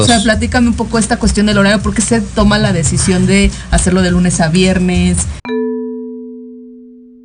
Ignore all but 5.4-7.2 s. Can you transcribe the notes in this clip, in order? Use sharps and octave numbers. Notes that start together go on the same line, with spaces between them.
B3 A4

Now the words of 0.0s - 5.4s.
O sea, platícame un poco esta cuestión del horario, ¿por qué se toma la decisión de hacerlo de lunes a viernes?